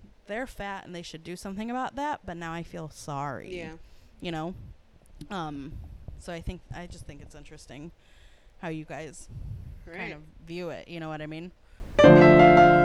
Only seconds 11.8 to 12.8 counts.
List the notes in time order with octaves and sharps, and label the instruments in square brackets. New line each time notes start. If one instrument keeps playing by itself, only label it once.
[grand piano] D5
[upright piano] D3 F3 A3 [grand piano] C5
[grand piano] E5
F5
F5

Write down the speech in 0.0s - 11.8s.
they're fat and they should do something about that, but now I feel sorry. Yeah. You know? Um so I think I just think it's interesting how you guys Right. kind of view it, you know what I mean?